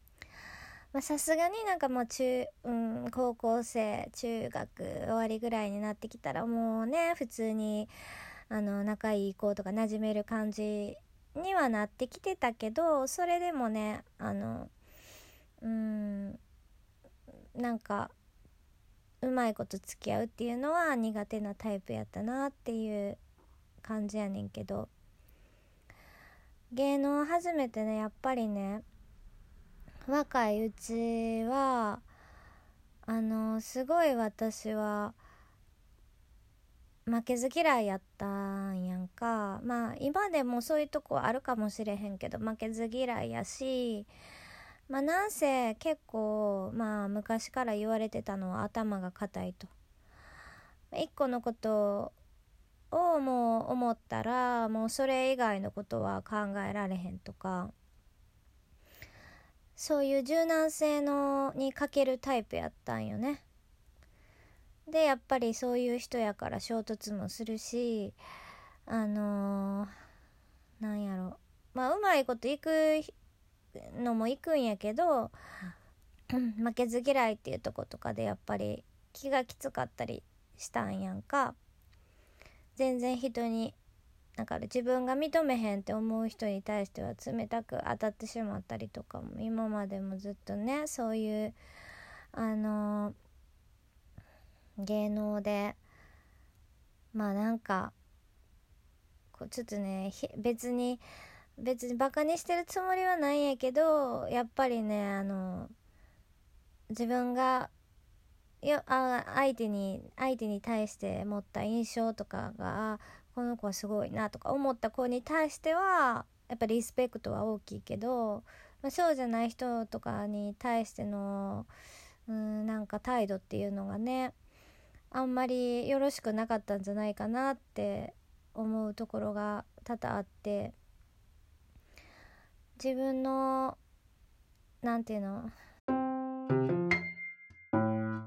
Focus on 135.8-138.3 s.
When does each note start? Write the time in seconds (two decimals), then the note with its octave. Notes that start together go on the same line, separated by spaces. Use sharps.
135.88 C4
136.50 C3
136.69 F3
136.91 C7
137.73 A2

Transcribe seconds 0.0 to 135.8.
まさすがになんかもう中、うん、高校生、中学終わりぐらいになってきたらもうね、普通に、あの、仲いい子とか馴染める感じにはなってきてたけど、それでもね、あの、うん、なんか、うまいこと付き合うっていうのは苦手なタイプやったなっていう感じやねんけど、芸能初めてね、やっぱりね、若いうちは、あの、すごい私は、負けず嫌いやったんやんか。まあ、今でもそういうとこあるかもしれへんけど、負けず嫌いやし、まあ、なんせ結構、まあ、昔から言われてたのは頭が固いと。一個のことをもう思ったら、もうそれ以外のことは考えられへんとか、そういう柔軟性のに欠けるタイプやったんよね。で、やっぱりそういう人やから衝突もするし、あのー、なんやろ。まあ、うまいこといくのもいくんやけど、負けず嫌いっていうとことかでやっぱり気がきつかったりしたんやんか。全然人に、だから自分が認めへんって思う人に対しては冷たく当たってしまったりとかも今までもずっとね、そういう、あの芸能で、まあなんか、こうちょっとね、別に、別にバカにしてるつもりはないんやけどやっぱりねあの自分がよあ相手に相手に対して持った印象とかがこの子はすごいなとか思った子に対してはやっぱりリスペクトは大きいけど、まあ、そうじゃない人とかに対してのうんなんか態度っていうのがねあんまりよろしくなかったんじゃないかなって思うところが多々あって自分の何て言うの